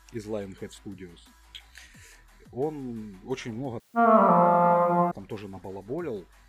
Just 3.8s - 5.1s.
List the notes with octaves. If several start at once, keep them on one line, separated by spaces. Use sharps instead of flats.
A#3
A3
G3
F3
F3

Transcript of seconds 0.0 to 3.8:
из Lionhead Studios, он очень много